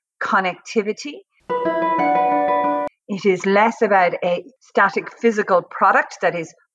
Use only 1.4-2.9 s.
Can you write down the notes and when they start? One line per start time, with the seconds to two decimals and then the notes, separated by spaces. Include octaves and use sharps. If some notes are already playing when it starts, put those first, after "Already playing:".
1.50 B4
1.65 E4
1.82 B4
1.98 D4 F#5
2.15 B4
2.32 D4
2.48 B4
2.64 D4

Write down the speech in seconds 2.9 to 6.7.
It is less about a static physical product that is